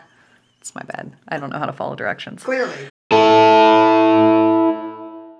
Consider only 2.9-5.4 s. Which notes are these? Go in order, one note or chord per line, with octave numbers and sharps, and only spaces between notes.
E4 A4